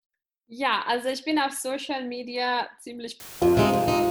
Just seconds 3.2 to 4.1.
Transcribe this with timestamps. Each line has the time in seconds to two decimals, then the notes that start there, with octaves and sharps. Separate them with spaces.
3.42 F2 F4
3.57 C3 G#3 D#4
3.73 F2
3.88 C3 G#3 D#4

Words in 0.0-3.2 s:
Ja, also ich bin auf Social Media ziemlich